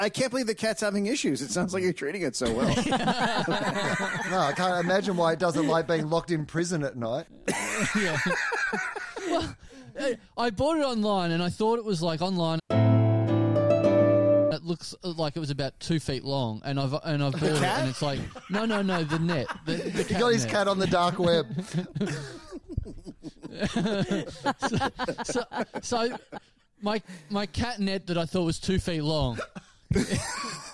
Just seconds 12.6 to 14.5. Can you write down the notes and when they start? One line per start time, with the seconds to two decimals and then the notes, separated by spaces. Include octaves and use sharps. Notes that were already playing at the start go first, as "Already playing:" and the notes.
12.70 A2 F#3 C4 E5
13.27 A2 E3 B3 D4
13.56 D5
13.70 E5
13.83 A2 G3 B3 D4 D5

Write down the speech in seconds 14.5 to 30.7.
It looks uh, like it was about two feet long, and I've and I've bought it, and it's like no, no, no, the net. The, the He got his net. cat on the dark web. So, so my my cat net that I thought was two feet long.